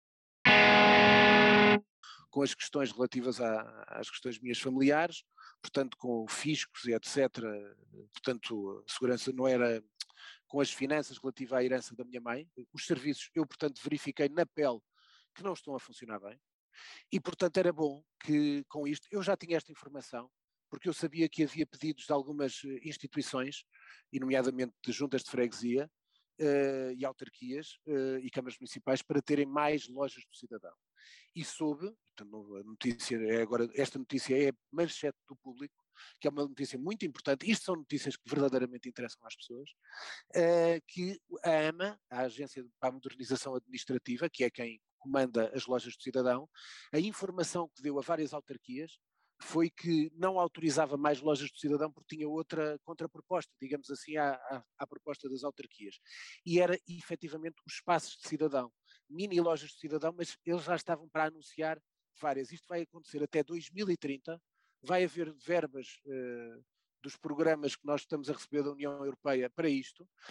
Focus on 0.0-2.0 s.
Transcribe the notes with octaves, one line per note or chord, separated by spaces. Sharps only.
G#3 B3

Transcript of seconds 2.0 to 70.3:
com as questões relativas à, às questões minhas familiares, portanto, com fiscos e etc. Portanto, a segurança não era com as finanças relativas à herança da minha mãe. Os serviços, eu, portanto, verifiquei na pele que não estão a funcionar bem. E, portanto, era bom que com isto, eu já tinha esta informação, porque eu sabia que havia pedidos de algumas eh, instituições, e nomeadamente de juntas de freguesia uh, e autarquias uh, e câmaras municipais, para terem mais lojas do cidadão. E soube, portanto, a notícia é agora, esta notícia é manchete do público, que é uma notícia muito importante, isto são notícias que verdadeiramente interessam às pessoas, uh, que a AMA, a Agência para a Modernização Administrativa, que é quem comanda as lojas do cidadão, a informação que deu a várias autarquias foi que não autorizava mais lojas do cidadão porque tinha outra contraproposta, digamos assim, à, à, à, proposta das autarquias. E era efetivamente os espaços de cidadão, mini lojas de cidadão, mas eles já estavam para anunciar várias. Isto vai acontecer até 2030, vai haver verbas uh, dos programas que nós estamos a receber da União Europeia para isto,